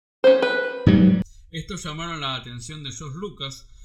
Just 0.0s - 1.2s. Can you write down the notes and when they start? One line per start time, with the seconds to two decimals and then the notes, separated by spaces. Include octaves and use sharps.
0.24 C#4 C5
0.42 B4
0.86 G#2 F#3 G3